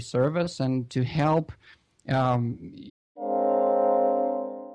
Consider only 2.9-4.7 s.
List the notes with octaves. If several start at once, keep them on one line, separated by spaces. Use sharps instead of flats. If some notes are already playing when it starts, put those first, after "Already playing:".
G#3 C4 D4 A#4 C#5 F5